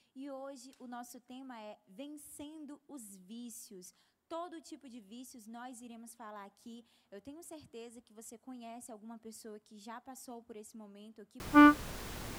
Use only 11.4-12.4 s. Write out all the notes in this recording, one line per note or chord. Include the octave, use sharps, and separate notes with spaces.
D4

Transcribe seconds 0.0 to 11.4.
E hoje o nosso tema é vencendo os vícios todo tipo de vícios nós iremos falar aqui. Eu tenho certeza que você conhece alguma pessoa que já passou por esse momento, que